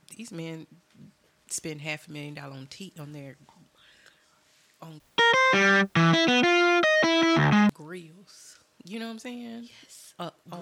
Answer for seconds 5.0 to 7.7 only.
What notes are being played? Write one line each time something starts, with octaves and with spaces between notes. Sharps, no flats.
A#4
C5
G3
E3
E4
B3
F4
D#5
E4
E4
D2
G#3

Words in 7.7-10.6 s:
grills. You know what I'm saying? Yes. Uh, on,